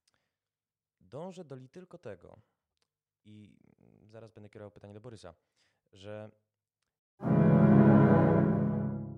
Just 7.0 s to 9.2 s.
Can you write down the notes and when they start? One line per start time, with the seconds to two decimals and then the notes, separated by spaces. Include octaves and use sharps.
7.24 D2 G#2 C#3 E3 G3 G#3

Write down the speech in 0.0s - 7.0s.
Dążę do li tylko tego, i zaraz będę kierował pytanie do Borysa, że